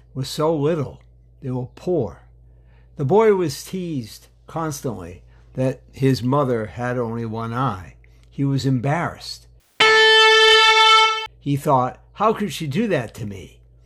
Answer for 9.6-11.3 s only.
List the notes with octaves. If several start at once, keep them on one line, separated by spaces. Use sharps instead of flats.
A4